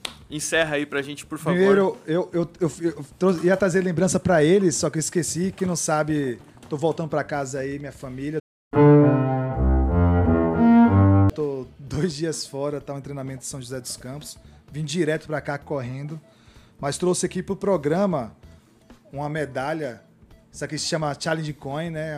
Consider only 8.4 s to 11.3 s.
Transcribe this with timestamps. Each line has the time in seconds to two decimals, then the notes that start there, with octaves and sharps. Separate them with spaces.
8.74 D3
9.03 C3
9.55 C2
9.90 F2
10.25 E2
10.57 A#3
10.89 G2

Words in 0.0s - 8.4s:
encerra aí pra gente, por favor. Primeiro, eu, eu, eu, eu trouxe- ia trazer lembrança pra eles, só que eu esqueci. Que não sabe, tô voltando pra casa aí, minha família.